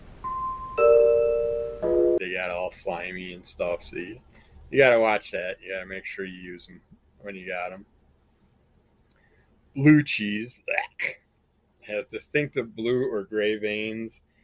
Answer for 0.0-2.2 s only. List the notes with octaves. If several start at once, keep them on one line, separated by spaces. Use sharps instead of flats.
C6
G4 A4 A#4 D5 E6 E7
F4 G#4 B4 D#5